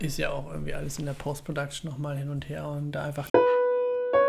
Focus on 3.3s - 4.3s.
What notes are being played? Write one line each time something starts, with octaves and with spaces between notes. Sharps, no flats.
B4
C#5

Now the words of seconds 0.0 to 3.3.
Ist ja auch irgendwie alles in der Post-Production nochmal hin und her und da einfach